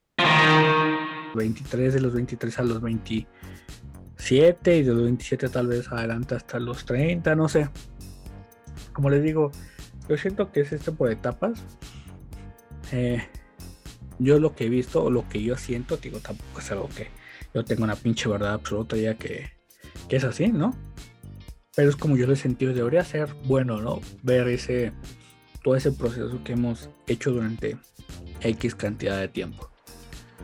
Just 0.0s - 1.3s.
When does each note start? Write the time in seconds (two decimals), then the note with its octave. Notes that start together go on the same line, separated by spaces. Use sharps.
0.19 F3
0.25 D#3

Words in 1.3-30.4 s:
23, de los 23 a los 27 y de los 27 tal vez adelante hasta los 30, no sé. Como les digo, yo siento que es esto por etapas. Eh, yo lo que he visto o lo que yo siento, digo, tampoco es algo que tengo una pinche verdad absoluta ya que, es así, ¿no? Pero es como yo lo he sentido, debería ser bueno, ¿no? Ver ese, todo ese proceso que hemos hecho durante X cantidad de tiempo.